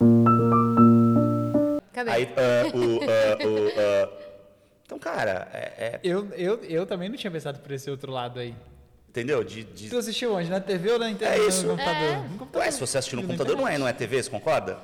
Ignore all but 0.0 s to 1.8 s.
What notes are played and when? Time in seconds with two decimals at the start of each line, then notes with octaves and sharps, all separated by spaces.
0.01 A#2
0.26 E6
0.39 A#3
0.52 D6
0.77 A#2 E6
1.16 D4
1.54 D4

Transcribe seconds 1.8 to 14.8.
Cadê? Aí, ah, o, ah, o, ah. Então, cara, é, é- Eu, eu, eu também não tinha pensado por esse outro lado aí. Entendeu? De, de... Tu assistiu onde? Na TV ou na internet? É isso. No computador? É. No computador. Ué, se você assistir no computador, não é, não é TV, você concorda?